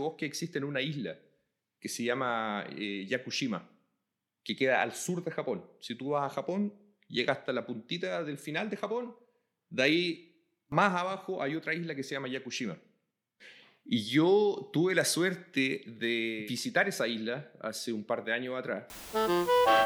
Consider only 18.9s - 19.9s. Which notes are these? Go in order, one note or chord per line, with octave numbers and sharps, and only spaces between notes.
A3
F3
B4
C#5 E5 G5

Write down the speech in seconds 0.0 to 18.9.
bosque existe en una isla que se llama eh, Yakushima, que queda al sur de Japón. Si tú vas a Japón, llegas hasta la puntita del final de Japón, de ahí más abajo hay otra isla que se llama Yakushima. Y yo tuve la suerte de visitar esa isla hace un par de años atrás,